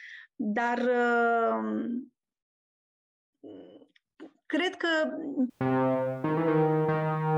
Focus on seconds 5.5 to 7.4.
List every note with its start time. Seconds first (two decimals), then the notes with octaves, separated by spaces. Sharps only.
5.61 C3
6.24 D#3
6.37 E3
6.48 D#3
6.88 D#3